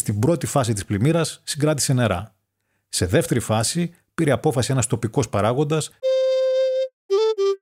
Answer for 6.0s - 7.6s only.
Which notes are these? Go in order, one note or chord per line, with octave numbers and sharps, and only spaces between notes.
C5
G4
A4
G4